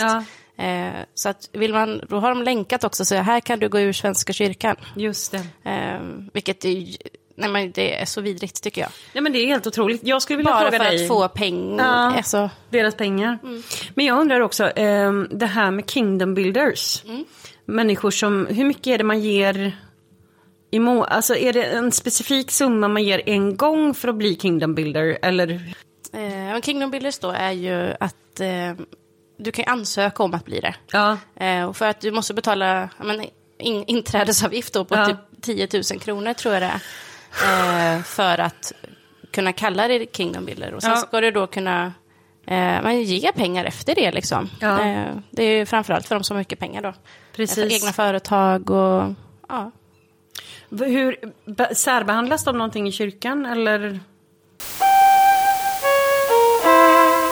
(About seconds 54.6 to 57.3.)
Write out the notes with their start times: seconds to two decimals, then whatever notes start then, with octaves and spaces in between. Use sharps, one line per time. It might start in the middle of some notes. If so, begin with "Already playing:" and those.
54.81 G5
55.82 C#5
56.29 A#4
56.62 E4 C5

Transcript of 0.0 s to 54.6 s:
Ja. Eh, så att vill man, då har de länkat också, så här kan du gå ur Svenska kyrkan. Just det. Eh, vilket är, nej, men det är så vidrigt tycker jag. Ja men det är helt otroligt. Jag skulle vilja Bara fråga för dig. att få pengar. Ja. Alltså, Deras pengar. Men jag undrar också, ehm, det här med kingdom builders. Människor som, hur mycket är det man ger i må- Alltså är det en specifik summa man ger en gång för att bli kingdom builder? Eller? eh, Kingdom Builders då är ju att eh, du kan ansöka om att bli det. Ja. Eh, och för att du måste betala men, in, inträdesavgift då på Ja. typ 10 000 kronor tror jag det är. Eh, för att kunna kalla dig Kingdom Builder. Och sen Ja. ska du då kunna eh, men ge pengar efter det liksom. Ja. Eh, det är ju framförallt för de som har mycket pengar då. Precis. För egna företag och ja. Hur, be- särbehandlas de någonting i kyrkan eller?